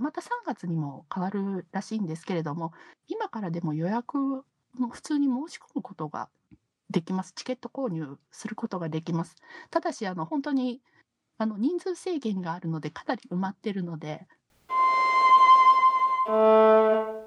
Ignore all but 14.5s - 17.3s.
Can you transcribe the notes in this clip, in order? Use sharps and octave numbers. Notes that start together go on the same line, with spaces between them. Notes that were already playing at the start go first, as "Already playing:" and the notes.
C6
A3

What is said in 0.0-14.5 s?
また3月にも変わるらしいんですけれども、今からでも予約も普通に申し込むことができます。チケット購入することができます。ただし、あの本当にあの人数制限があるので、かなり埋まってるので、